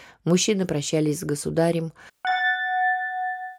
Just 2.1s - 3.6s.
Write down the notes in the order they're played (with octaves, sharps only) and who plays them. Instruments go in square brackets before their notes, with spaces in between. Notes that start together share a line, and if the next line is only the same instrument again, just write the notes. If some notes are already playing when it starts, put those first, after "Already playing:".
[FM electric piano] F#5 A6